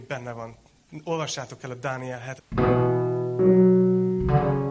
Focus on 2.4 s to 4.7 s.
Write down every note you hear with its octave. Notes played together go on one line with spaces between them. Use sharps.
A2
B2 E3
F#3
C#3
D3
C#3